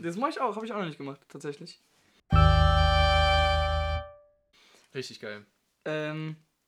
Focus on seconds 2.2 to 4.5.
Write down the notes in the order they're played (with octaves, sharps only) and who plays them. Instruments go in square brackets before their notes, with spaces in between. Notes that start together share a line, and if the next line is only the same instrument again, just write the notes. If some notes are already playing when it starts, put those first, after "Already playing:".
[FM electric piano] G#1 E6 [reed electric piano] D#2 [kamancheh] D5 G5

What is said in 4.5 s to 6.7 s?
Richtig geil. Ähm,